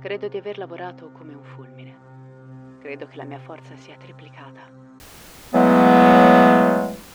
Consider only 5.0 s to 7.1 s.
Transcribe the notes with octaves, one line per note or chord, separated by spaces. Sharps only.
C#3 E3 F#3 G#3 A3 B3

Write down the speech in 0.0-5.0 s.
Credo di aver lavorato come un fulmine. Credo che la mia forza sia triplicata,